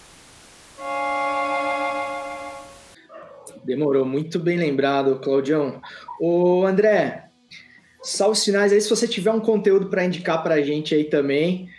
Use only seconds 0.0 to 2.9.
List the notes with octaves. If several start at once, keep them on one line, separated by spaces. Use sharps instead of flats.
D4 C#5 F5 G#5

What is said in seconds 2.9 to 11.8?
Demorou, muito bem lembrado, Claudião. Ô, André, salve sinais aí se você tiver um conteúdo para indicar para a gente aí também.